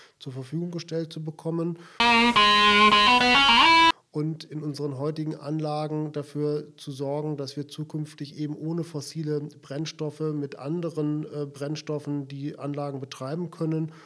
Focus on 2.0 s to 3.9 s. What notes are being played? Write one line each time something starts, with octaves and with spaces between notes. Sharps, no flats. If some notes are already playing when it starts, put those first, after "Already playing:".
Already playing: A#3
G#3
G#3
B3
B3
C#4
A#3
E4